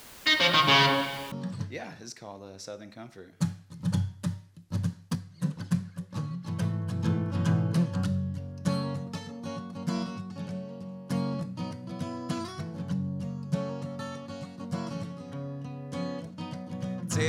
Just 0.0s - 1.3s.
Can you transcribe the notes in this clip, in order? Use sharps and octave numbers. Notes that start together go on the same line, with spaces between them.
D#4
F3
D#3
C#3